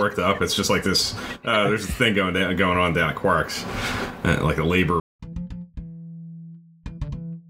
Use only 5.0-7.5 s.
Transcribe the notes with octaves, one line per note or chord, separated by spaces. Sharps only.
E3
F3
F3
E3
E3
D3
E3